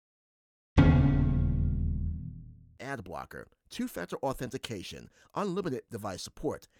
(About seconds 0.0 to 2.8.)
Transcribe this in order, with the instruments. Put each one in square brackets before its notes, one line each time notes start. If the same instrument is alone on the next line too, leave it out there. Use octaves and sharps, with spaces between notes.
[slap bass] D#1 E2 C#3 C#4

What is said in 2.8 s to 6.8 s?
ad blocker, two factor authentication, unlimited device support,